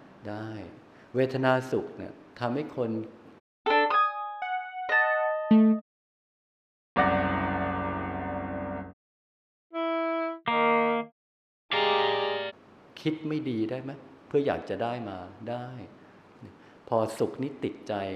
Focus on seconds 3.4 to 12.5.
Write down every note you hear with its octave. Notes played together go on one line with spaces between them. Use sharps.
D4 A4
G#5 D#6
F#5
D#5 A5
A3
F#1 C2 D5 F#5 A#6
E4
D#3 A#3
G#3 G4 D5 F5 A#5